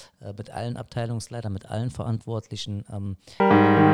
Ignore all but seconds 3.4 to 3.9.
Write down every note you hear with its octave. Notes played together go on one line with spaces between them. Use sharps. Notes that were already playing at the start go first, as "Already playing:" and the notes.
Already playing: G3 A#4
G#2
D#3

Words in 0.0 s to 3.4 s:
äh, mit allen Abteilungsleitern, mit allen Verantwortlichen. Ähm,